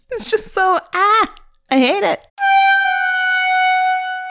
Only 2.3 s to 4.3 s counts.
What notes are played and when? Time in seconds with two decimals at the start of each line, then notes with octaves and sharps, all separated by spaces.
2.40 G5
2.83 F#5